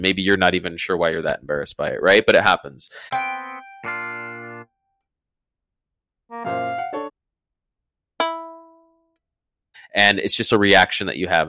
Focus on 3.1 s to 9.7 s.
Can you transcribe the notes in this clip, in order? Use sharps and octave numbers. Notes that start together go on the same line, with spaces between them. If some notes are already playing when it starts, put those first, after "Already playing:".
B3 C4 G5
A#2 D4 F4
A#3
F#2 A#2 C5 F5
F#5
D4 A4 C#5
E4